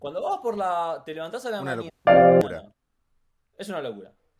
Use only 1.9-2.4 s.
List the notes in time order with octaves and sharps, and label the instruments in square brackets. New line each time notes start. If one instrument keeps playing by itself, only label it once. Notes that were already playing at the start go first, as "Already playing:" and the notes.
[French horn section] C3 F3 C4 G4 [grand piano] D5 F5